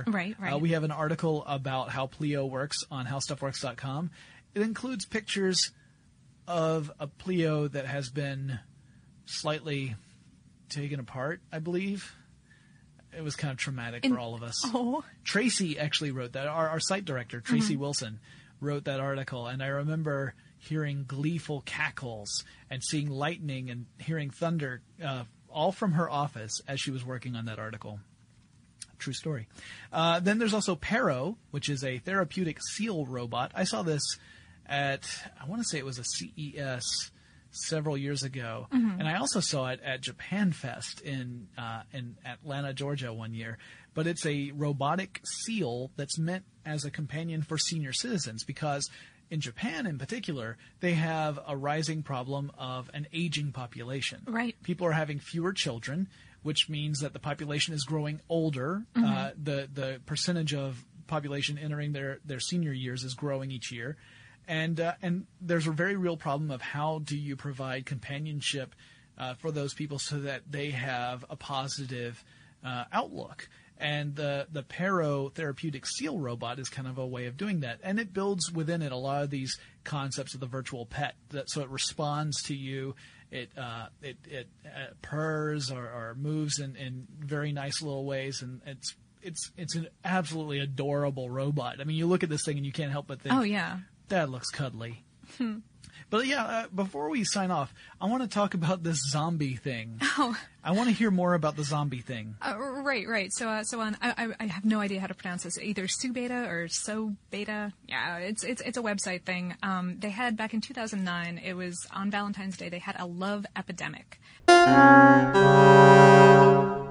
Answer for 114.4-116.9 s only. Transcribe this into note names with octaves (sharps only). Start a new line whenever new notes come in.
F4
C3 C#4
C#3 G3